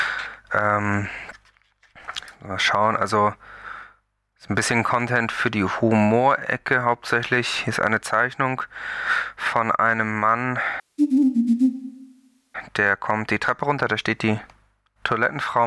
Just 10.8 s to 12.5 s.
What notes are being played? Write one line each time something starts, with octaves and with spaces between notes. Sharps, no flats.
D4
C4
D4
C4
A#3
A#3
C4